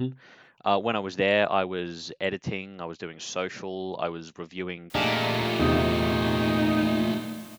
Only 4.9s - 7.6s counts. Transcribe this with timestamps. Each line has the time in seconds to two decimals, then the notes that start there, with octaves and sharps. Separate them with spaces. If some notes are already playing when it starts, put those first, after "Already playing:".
4.95 A#2 A3 D4 D#4 G4 G#4
5.60 E2 C3 D#4